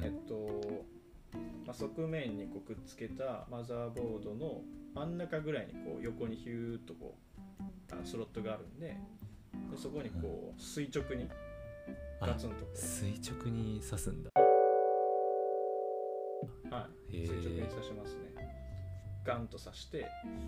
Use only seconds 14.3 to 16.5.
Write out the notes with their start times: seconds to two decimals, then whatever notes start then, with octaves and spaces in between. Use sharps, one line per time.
14.36 G4 A4 B4 C#5 D5 F#5